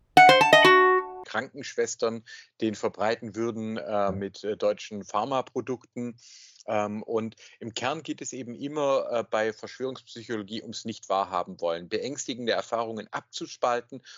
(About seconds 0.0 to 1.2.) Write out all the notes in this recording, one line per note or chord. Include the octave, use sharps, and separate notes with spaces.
F#5
C5
A5
D#5
F#4